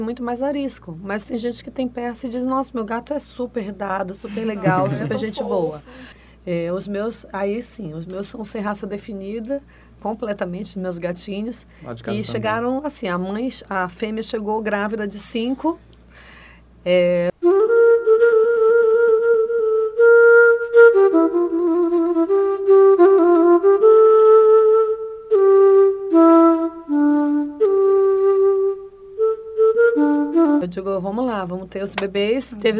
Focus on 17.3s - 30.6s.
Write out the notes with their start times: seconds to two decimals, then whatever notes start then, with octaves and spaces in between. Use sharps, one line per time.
17.43 F4
17.51 G4
17.60 A4
17.68 A#4
18.06 A4
18.19 A#4
18.32 A4
18.45 A#4
18.57 A4
18.70 A#4
18.83 A4
18.95 A#4
19.08 A4
19.21 A#4
19.34 A4
19.47 A#4
19.60 A4
19.98 A#4
20.74 A#4
20.94 G4
21.13 E4
21.32 F4
21.51 E4
21.59 F4
21.67 E4
21.75 F4
21.83 E4
21.90 F4
21.98 E4
22.06 F4
22.14 E4
22.28 G4
22.67 G4
22.98 F4
23.05 G4
23.18 E4
23.24 F4
23.36 E4
23.43 F4
23.63 G4
23.81 A4
25.31 A4
25.35 G4
26.12 E4
26.88 D4
27.60 A4
27.65 G4
29.18 A4
29.57 A4
29.76 A#4
29.96 D4
30.33 E4
30.45 D4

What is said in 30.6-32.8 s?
eu digo, vamos lá, vamos ter os bebês. Teve